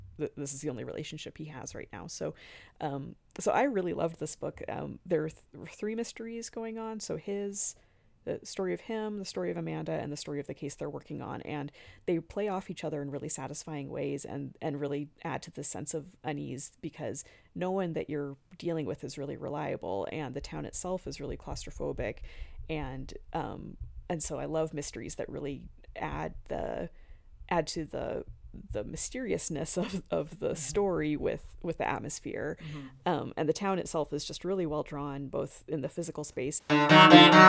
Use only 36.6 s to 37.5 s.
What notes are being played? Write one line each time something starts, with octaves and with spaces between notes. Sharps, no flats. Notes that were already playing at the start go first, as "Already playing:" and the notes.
D3
D#3 F#3
D3 F3
D#3 F#3